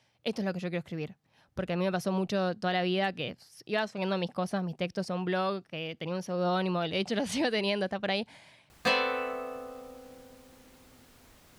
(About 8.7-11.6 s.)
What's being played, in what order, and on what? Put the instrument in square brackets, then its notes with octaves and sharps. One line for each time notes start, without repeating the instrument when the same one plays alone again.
[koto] B3 C4 A4 B4 D5 E5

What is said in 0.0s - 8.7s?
esto es lo que yo quiero escribir. Porque a mí me pasó mucho toda la vida que iba subiendo mis cosas, mis textos a un blog, que tenía un seudónimo, de hecho lo sigo teniendo, está por ahí.